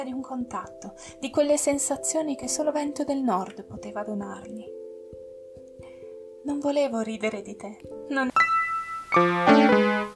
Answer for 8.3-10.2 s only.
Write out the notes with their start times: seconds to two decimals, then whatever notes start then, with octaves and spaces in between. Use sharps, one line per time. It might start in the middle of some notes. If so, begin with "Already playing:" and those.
8.36 E6 B6
9.12 F3 D6 C#7
9.47 A3 C#4 D4 G5
9.69 G#3 B4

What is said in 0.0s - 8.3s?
di un contatto, di quelle sensazioni che solo vento del nord poteva donargli. Non volevo ridere di te, non